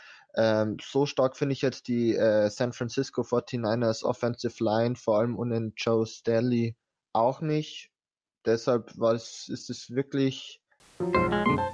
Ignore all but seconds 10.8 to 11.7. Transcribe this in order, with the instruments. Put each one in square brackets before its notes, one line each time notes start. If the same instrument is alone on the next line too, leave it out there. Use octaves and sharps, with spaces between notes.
[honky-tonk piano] F3 F#3
[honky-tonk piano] B1 G#2 F3 [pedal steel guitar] C5
[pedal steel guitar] G#3
[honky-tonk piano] F#2 B2 G#3 [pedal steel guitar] D3 C6
[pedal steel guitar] C5 [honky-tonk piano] A5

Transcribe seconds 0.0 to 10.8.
Ähm, so stark finde ich jetzt die äh, San Francisco 49ers Offensive Line, vor allem ohne Joe Staley, auch nicht. Deshalb war es, ist es wirklich